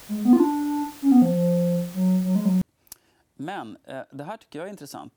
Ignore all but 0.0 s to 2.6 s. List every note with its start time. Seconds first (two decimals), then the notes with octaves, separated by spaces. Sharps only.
0.09 G#3
0.25 B3
0.33 F4
0.40 D4
1.02 C#4
1.12 B3
1.22 F3
1.32 F3
1.94 F#3
2.24 F#3
2.35 G#3
2.45 F#3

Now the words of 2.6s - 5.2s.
Men eh, det här tycker jag är intressant.